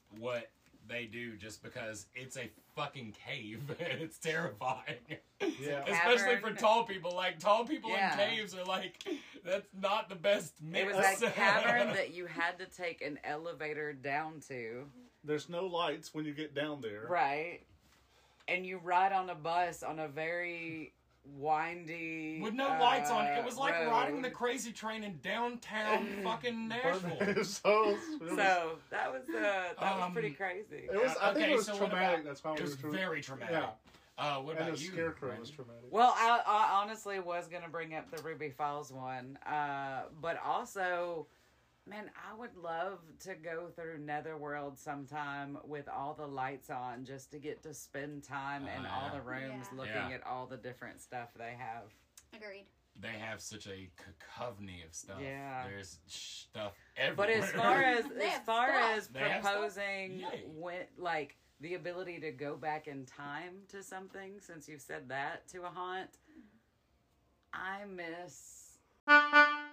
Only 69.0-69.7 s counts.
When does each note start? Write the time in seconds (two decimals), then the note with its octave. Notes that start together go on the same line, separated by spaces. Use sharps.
69.09 D4
69.33 D4